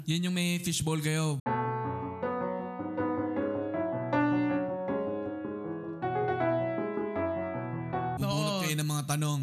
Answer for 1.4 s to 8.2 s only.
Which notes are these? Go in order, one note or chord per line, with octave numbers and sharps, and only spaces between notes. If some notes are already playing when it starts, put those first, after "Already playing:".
B2 A3
B2
F#2
F#2
F#3 B3
F#3
F#3
G#2
G#2 B3
G#2
G#3 C#4
G#2
F#3 E4
B2
B2 D4
F#3
F#3 C#4
F#3
G#3 C#4
G#2
G#2
G#3
E3
E3
B2 F#4
G#4
B2
F#4
B2 E4
F#3
G#3
G#3
F#2 E4
F#3
B2
E2
B2 F#4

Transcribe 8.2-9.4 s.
Bubunot Oo. kayo ng mga tanong.